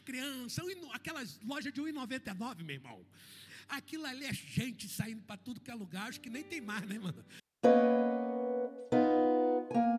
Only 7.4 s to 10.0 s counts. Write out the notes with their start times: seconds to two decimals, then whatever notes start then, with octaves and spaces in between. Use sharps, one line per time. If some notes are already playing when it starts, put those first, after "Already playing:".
7.63 A#3 B3 C#4 B4 D#5
8.92 B3 D#4 F4
9.71 A#3 G#5